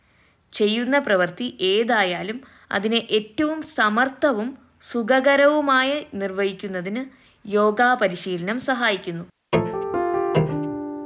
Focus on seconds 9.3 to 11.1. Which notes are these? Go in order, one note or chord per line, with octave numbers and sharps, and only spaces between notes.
A2 F3 A3 D#4 A4
G4
F4
G4
C2 C3 D#3 G4
D4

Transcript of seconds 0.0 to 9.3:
ചെയ്യുന്ന പ്രവൃത്തി ഏതായാലും അതിനെ ഏറ്റവും സമർത്ഥവും സുഖകരവുമായി നിർവഹിക്കുന്നതിന് യോഗാ പരിശീലനം സഹായിക്കുന്നു.